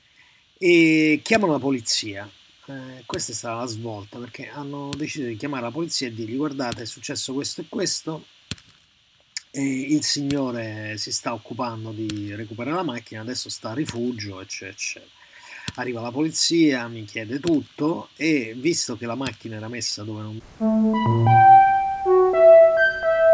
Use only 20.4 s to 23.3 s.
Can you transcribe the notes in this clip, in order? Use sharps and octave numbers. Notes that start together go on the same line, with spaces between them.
A3
B5
A#2
G5
F#4
E5
G6
E5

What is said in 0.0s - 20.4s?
e chiamano la polizia. Eh, questa è stata la svolta perché hanno deciso di chiamare la polizia e dirgli guardate è successo questo e questo, il signore si sta occupando di recuperare la macchina, adesso sta a rifugio, eccetera, eccetera. Arriva la polizia, mi chiede tutto e visto che la macchina era messa dove non